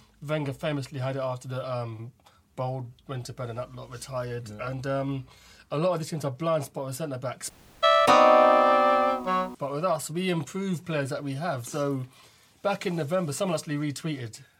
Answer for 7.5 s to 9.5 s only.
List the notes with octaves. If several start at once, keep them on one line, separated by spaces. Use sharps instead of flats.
D5 E5
B3 C4 D#4 F#4 D5
F#3 C#5